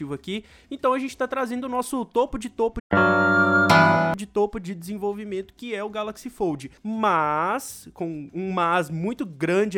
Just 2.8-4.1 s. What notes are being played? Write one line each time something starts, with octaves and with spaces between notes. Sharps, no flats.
G2 F#3 D6 F6
E3 B3 D4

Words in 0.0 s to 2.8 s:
aqui. Então a gente está trazendo o nosso topo de topo